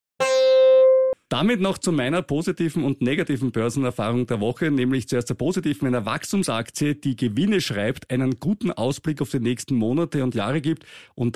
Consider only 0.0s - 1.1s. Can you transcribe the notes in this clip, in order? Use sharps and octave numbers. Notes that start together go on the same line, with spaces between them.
C4